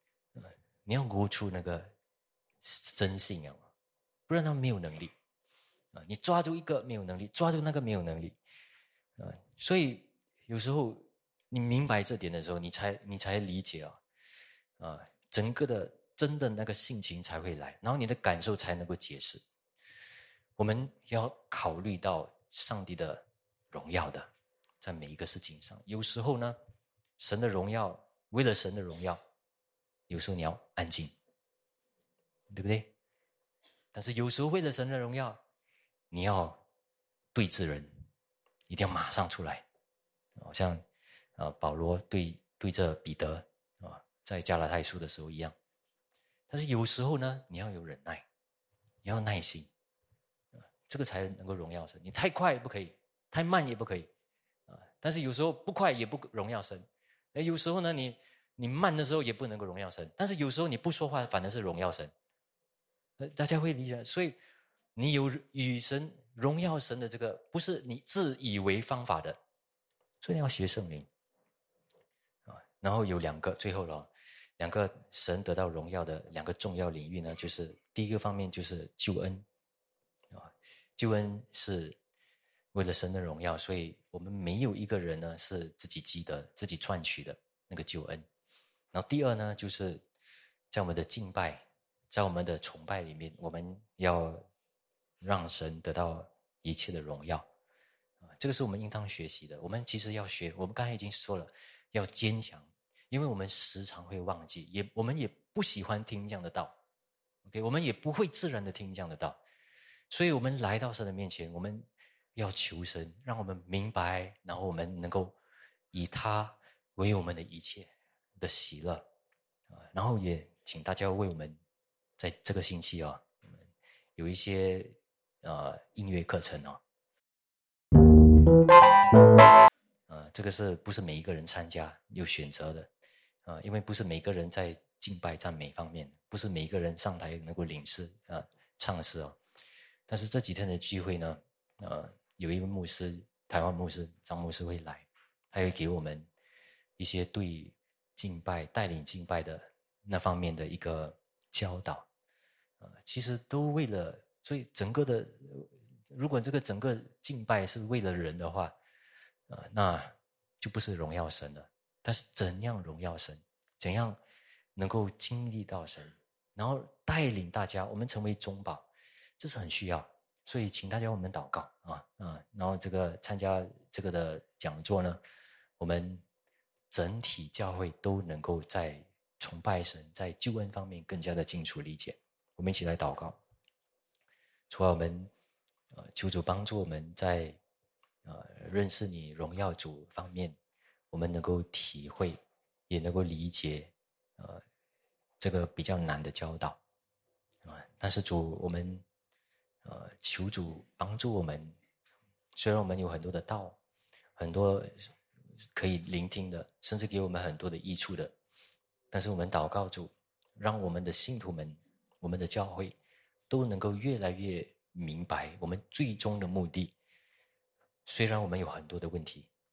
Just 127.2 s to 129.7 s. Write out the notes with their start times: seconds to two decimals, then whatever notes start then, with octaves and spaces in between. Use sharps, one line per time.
127.92 G#1 D#2
128.47 E3
128.69 C5 A5 C6
128.82 G5 B5
129.12 A2 A3 B4
129.38 C#5 E5 A5 B5 C6